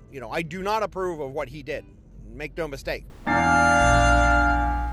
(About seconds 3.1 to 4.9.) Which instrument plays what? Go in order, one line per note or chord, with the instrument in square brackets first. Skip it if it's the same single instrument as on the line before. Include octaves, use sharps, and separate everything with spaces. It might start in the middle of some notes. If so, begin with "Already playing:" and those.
[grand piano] E2 A6 C7 [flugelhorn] D4 [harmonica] F5
[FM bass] A#1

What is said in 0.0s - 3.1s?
You know, I do not approve of what he did. Make no mistake.